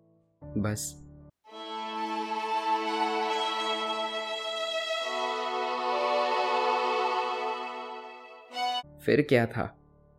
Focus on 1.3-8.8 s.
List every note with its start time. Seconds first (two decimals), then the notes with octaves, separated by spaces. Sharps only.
1.51 A3 E4 A4 E5
1.95 A5
2.39 A5
2.83 F#5
3.26 E5
3.56 E5
3.85 E5
5.02 B3 F#4 A4
5.89 D5
6.33 E5
8.52 B3 F#5